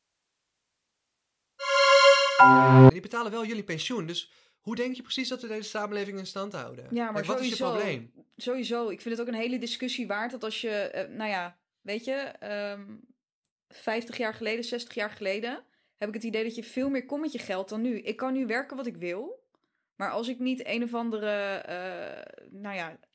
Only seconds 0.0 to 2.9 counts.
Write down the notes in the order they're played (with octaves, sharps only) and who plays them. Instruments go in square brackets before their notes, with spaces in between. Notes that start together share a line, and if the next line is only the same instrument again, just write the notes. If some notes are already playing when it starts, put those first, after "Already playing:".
[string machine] C#5 C6 F6
[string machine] C3 [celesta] G5 B5 F6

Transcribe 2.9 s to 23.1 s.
En die betalen wel jullie pensioen. Dus hoe denk je precies dat we deze samenleving in stand houden? Ja, maar wat is je probleem? Sowieso, ik vind het ook een hele discussie waard dat als je, eh, nou ja, weet je, ehm 50 jaar geleden, 60 jaar geleden, heb ik het idee dat je veel meer kon met je geld dan nu. Ik kan nu werken wat ik wil, maar als ik niet een of andere, eh, nou ja,